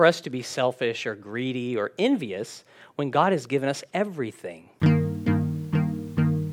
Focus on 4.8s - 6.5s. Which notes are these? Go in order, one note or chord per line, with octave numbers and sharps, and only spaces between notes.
G2 D#3 A#3
G2 D#3 A#3
G2 D#3 A#3
G2 D#3 A#3